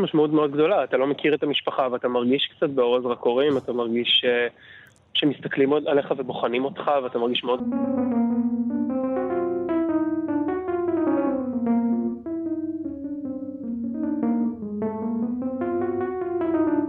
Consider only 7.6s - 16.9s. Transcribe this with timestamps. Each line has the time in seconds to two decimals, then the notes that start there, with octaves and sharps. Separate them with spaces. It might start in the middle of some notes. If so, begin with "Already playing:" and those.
Already playing: A#3 B3
7.72 C#4
7.84 C4
7.98 B3
8.12 A#3
8.30 B3
8.70 D4
8.90 C4
9.04 C4
9.16 F#4
9.30 F4
9.69 E4
9.89 D#4
10.28 D4
10.48 F#4
10.68 F4
10.88 E4
10.97 D#4
11.07 C#4
11.17 C#4
11.27 C4
11.40 B3
11.53 A#3
11.67 A#3
11.93 F4
12.26 E4
12.46 D#4
12.85 C#4
13.04 D4
13.25 C4
13.63 A#3
13.84 C#4
13.94 D#4
14.03 D4
14.23 A#3
14.44 A3
14.62 G#3
14.82 A3
15.02 A#3
15.22 B3
15.42 C4
15.61 F4
15.81 F#4
16.01 F#4
16.21 F4
16.41 E4
16.54 D#4
16.67 D4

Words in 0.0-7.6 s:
משמעות מאוד גדולה, אתה לא מכיר את המשפחה ואתה מרגיש קצת באור הזרקורים, אתה מרגיש אה, שמסתכלים עוד עליך ובוחנים אותך ואתה מרגיש מאוד